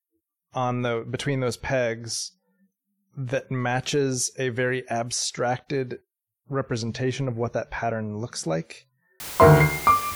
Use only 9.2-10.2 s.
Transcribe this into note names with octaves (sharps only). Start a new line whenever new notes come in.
D2 D#3 A#4 E5 C6
C7
D6